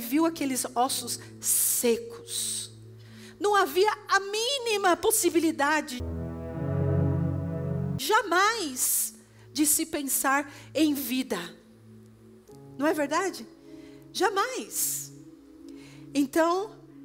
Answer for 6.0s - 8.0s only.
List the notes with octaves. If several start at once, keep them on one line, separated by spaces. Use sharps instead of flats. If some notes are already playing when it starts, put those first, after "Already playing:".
Already playing: E2 B2
E3
F#2 C#3
F#2 C#3 E3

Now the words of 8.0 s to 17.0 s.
jamais, de se pensar em vida. Não é verdade? Jamais. Então,